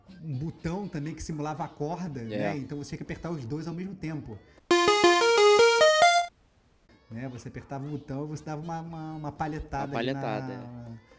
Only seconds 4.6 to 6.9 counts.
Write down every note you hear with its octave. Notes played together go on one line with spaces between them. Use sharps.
F4
G#4
F4
A#4
G#4
A#4
D#5
F5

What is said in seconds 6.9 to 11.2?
Né? Você apertava o botão e você dava uma, uma, uma palhetada, Uma palhetada, ali na,